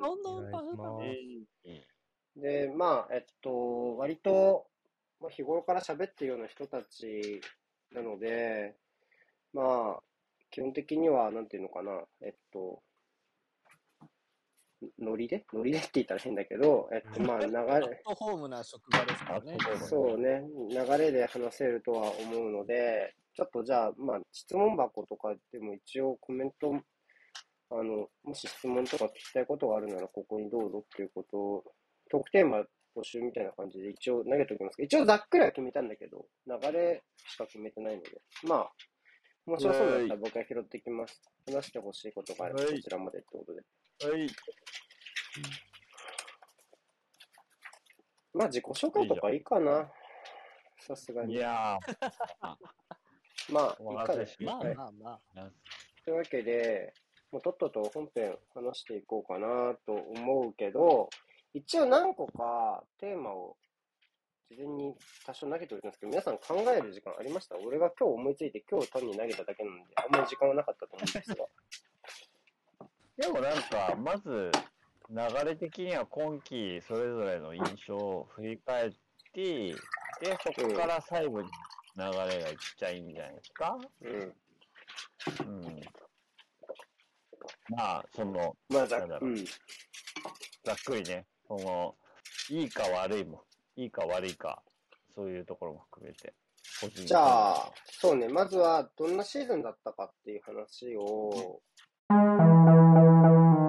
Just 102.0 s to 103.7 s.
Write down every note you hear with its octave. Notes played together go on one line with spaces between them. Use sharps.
G#3
E3
E3
E3
E3
D#3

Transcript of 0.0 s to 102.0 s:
どんどんパフパフで、まあ、えっと、割と、まあ、日頃から喋ってるような人たちなので、まあ、基本的には、なんていうのかな、えっと、ノリで？ノリでって言ったら変だけど、えっと、まあ、 流アッれ、トホームな職場ですからね。そうね、流れで話せるとは思うので、ちょっとじゃあ、まあ、質問箱とかでも一応コメント、あの、もし質問とか聞きたいことがあるなら、ここにどうぞっていうことを、トークテーマ募集みたいな感じで一応投げておきますけど、一応ざっくりは決めたんだけど、流れしか決めてないので、まあ、面白そうだったら僕は拾ってきます。話してほしいことがあれば、はいこちらまでってことで。はい。まあ、自己紹介とかいいかな。さすがいに。やまあ、おいいかね任せ。しまあはいまあまあ。ー、というわけで、もうとっとと本編話していこうかなと思うけど、一応何個かテーマを事前に多少投げておいたんですけど、皆さん考える時間ありました？俺が今日思いついて今日単に投げただけなんで、あんまり時間はなかったと思うんですが。でもなんか、まず、流れ的には今季それぞれの印象を振り返って、で、そこから最後に流れがいっちゃいいんじゃないですか？うん。うん。まあ、その、まあ、ざなんだろううん。ざっくりね、その、いいか悪いも、いいか悪いか、そういうところも含めて、じゃあ、そうね、まずはどんなシーズンだったかっていう話を、